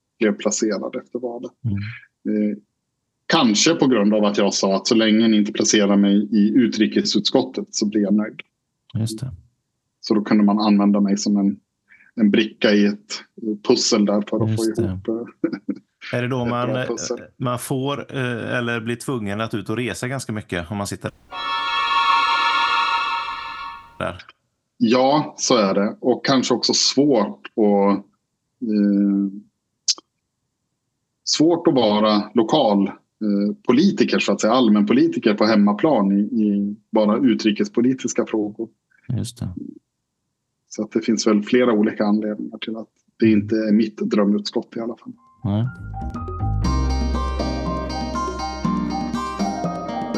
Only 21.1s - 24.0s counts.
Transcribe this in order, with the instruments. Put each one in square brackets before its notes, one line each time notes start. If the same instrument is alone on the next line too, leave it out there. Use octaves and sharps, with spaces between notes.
[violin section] A#5 C#6 D6 E6 F6 A6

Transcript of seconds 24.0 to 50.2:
där? Ja, så är det. Och kanske också svårt att eh, svårt att vara lokal eh, politiker, så att säga, allmänpolitiker på hemmaplan i, i, bara utrikespolitiska frågor. Just det. Så att det finns väl flera olika anledningar till att det inte är mitt drömutskott i alla fall. Nej.